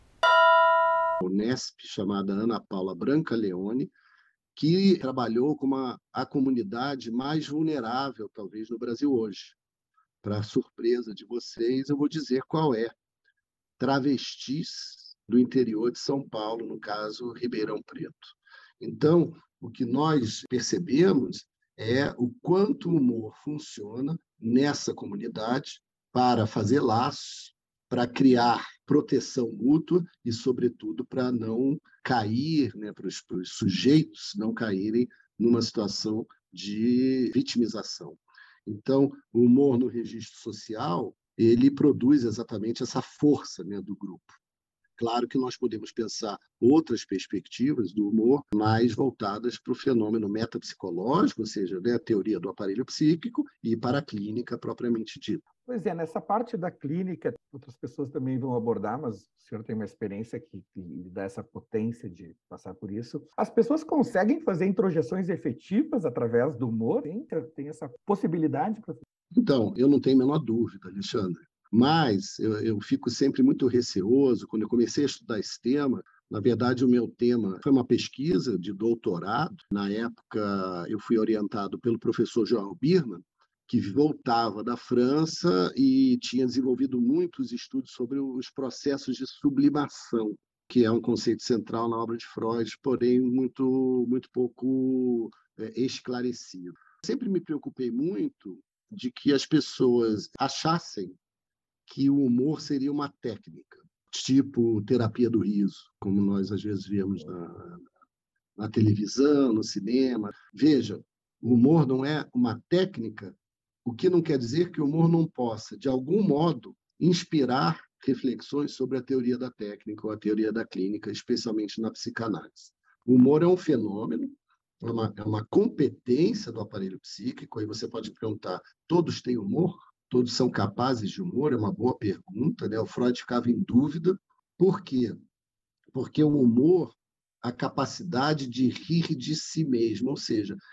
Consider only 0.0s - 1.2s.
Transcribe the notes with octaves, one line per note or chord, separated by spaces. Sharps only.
E5 B5 F6